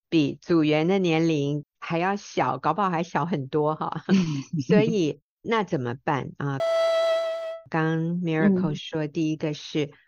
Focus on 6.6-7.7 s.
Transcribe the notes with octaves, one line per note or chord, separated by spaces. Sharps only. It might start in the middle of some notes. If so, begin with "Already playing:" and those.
Already playing: E5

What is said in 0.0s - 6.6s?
比组员的年龄还要小，搞不好还小很多哈。所以那怎么办啊？